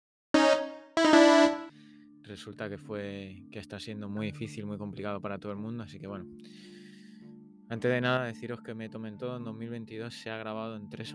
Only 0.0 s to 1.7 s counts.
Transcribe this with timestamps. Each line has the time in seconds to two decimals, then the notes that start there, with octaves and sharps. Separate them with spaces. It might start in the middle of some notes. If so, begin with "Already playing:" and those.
0.34 C#4 D#4
0.97 E4
1.05 D#4
1.13 D4 E4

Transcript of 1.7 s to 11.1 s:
resulta que fue que está siendo muy difícil, muy complicado para todo el mundo, así que bueno. Antes de nada, deciros que me tomen todo en 2022 se ha grabado en tres